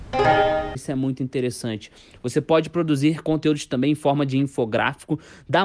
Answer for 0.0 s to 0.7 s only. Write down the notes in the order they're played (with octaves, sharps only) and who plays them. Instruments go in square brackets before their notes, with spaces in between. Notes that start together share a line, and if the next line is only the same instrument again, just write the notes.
[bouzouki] C4
G#4
D#3
D#4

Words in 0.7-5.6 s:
isso é muito interessante. Você pode produzir conteúdos também em forma de infográfico, dá